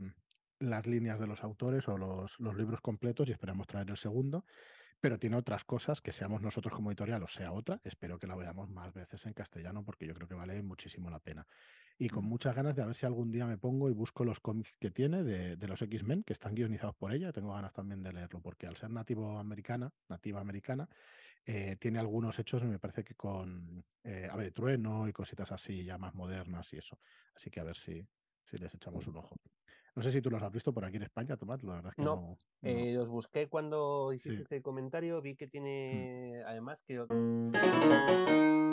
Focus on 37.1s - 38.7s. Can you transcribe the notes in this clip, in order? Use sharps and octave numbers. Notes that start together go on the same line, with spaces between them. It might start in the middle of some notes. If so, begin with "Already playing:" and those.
Already playing: A#2 A#3
G#3 G#4
F#3 F#4
E3 E4
D#3 D#4
C#3 C#4
F#3 F#4
D#3 D#4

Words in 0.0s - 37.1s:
las líneas de los autores o los, los libros completos y esperamos traer el segundo pero tiene otras cosas que seamos nosotros como editorial o sea otra. Espero que la veamos más veces en castellano porque yo creo que vale muchísimo la pena. Y con Mm. muchas ganas de a ver si algún día me pongo y busco los cómics que tiene de, de los X-Men, que están guionizados por ella. Tengo ganas también de leerlo porque al ser nativo americana, nativa americana, eh, tiene algunos hechos, me parece que con eh, Ave de Trueno y cositas así ya más modernas y eso. Así que a ver si, si les echamos un ojo. No sé si tú los has visto por aquí en España, Tomás, la verdad es que No, no. no. Eh, los busqué cuando hiciste Sí. ese comentario, vi que tiene, además que